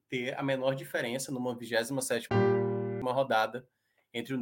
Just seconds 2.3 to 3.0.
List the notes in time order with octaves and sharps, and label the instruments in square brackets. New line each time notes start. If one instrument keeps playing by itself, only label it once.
[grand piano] A#2 G3 G4